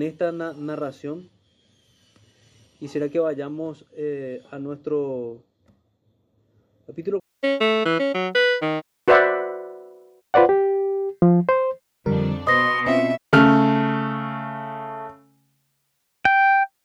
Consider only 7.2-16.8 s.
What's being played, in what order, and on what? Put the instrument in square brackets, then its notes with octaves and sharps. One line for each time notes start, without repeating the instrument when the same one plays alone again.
[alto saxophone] C#4
A3
E3
C#4
F#3
B4
D#3
[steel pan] F#4 B4 C5 D5 E5 F#5
[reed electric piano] F4 B4 C5 D5 F#5
G4
F3
C5
[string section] F2 D4 [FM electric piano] D3 G3 A#4
[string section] B2 [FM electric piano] B4 C5 D#5 [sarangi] C6 [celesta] D#6 A#6
[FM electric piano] C4 C#4 F4 [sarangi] E5
[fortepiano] C#3 A3 F6
[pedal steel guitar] G5